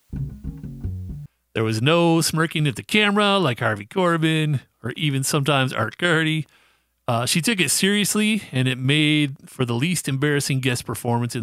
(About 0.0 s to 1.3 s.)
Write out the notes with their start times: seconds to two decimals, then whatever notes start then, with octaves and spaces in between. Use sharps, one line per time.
0.13 B1 C#3
0.29 G#3
0.44 D#3 C#4
0.63 F#1
0.84 F#2
1.09 D3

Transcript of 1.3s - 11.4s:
There was no smirking at the camera like Harvey Korman or even sometimes Art Carney. Uh, she took it seriously, and it made for the least embarrassing guest performance in